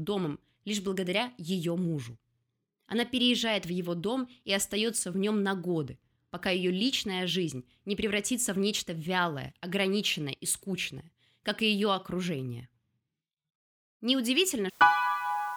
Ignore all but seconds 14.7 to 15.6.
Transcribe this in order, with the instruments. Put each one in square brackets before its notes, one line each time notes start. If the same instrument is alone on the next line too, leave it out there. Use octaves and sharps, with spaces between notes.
[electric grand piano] G#5 B5 D6 F#6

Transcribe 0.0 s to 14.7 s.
домом лишь благодаря ее мужу. Она переезжает в его дом и остается в нем на годы, пока ее личная жизнь не превратится в нечто вялое, ограниченное и скучное, как и ее окружение. Неудивительно,